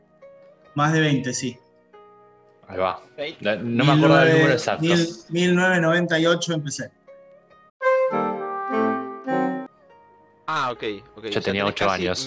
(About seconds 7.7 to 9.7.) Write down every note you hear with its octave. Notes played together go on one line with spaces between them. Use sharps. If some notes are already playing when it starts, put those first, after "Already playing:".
C5
D#3 G3 A#3 A4
G4
A2 A3 C4
D#3 F#3 C4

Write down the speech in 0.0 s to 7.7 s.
Más de 20, sí. Ahí va. No, me acuerdo del número exacto. 1998 empecé.